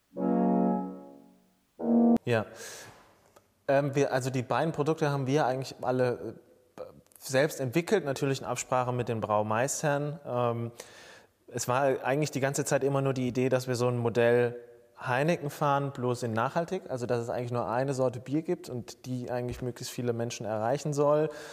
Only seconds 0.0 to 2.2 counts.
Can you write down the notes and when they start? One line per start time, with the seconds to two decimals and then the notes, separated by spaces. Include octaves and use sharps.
0.13 C#2 C#3 F#3 A#3 C#4
1.80 E2 D#3 A#3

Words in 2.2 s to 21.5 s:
Ja, ähm, wir, also die beiden Produkte haben wir eigentlich alle äh, selbst entwickelt, natürlich in Absprache mit den Braumeistern. Ähm, es war eigentlich die ganze Zeit immer nur die Idee, dass wir so ein Modell Heineken fahren, bloß in nachhaltig, also dass es eigentlich nur eine Sorte Bier gibt und die eigentlich möglichst viele Menschen erreichen soll.